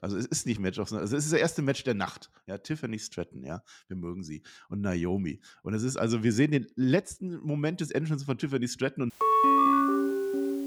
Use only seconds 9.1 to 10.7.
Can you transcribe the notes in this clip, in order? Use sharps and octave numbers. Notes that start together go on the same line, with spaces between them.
A4 C#6
C#6
C#4 C#6
D6
C#4
F#6
G4
G4
C#4